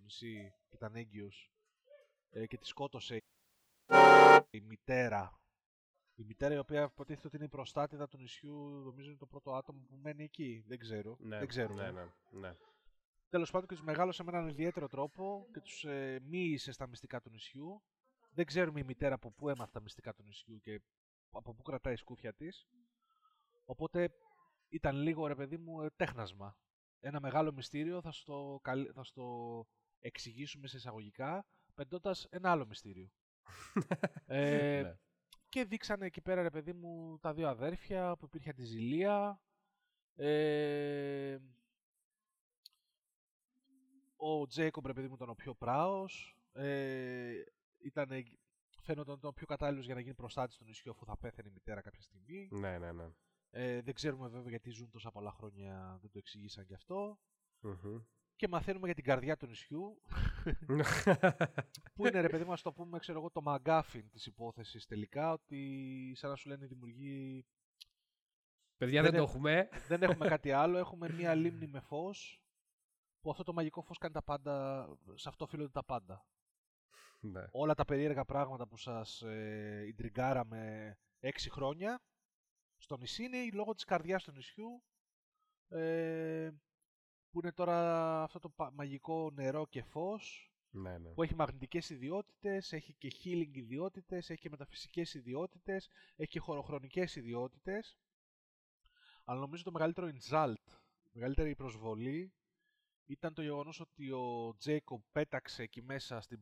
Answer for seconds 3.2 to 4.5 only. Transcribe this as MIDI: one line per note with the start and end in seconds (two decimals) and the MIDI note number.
3.92 4.37 50
3.92 4.37 54
3.92 4.37 55
3.92 4.37 60
3.92 4.37 70